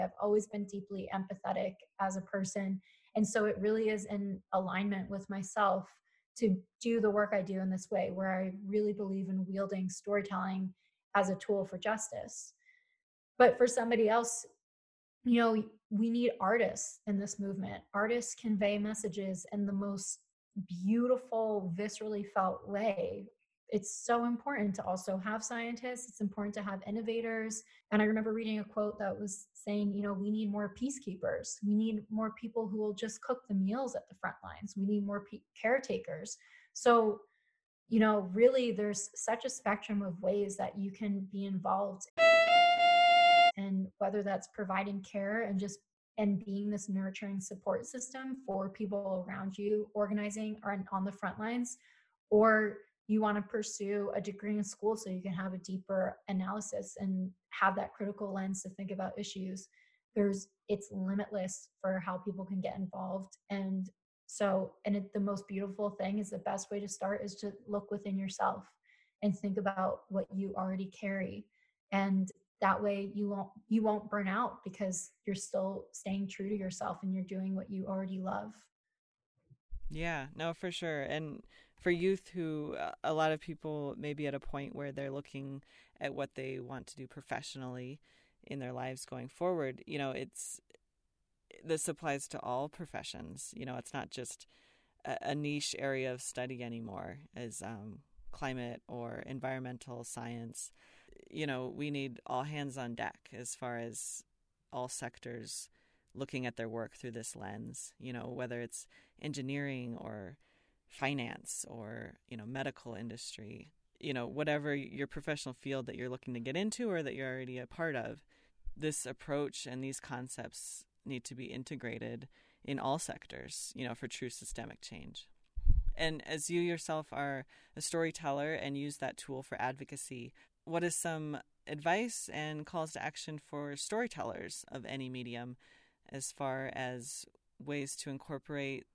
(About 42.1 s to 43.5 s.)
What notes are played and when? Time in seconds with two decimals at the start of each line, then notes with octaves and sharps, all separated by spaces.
42.19 E5
42.50 F5
42.80 F5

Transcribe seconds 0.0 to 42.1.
I've always been deeply empathetic as a person. And so it really is in alignment with myself to do the work I do in this way, where I really believe in wielding storytelling as a tool for justice. But for somebody else, you know, we need artists in this movement. Artists convey messages in the most beautiful, viscerally felt way. It's so important to also have scientists. It's important to have innovators. And i remember reading a quote that was saying you know we need more peacekeepers. We need more people who will just cook the meals at the front lines. We need more pe- caretakers. So you know really there's such a spectrum of ways that you can be involved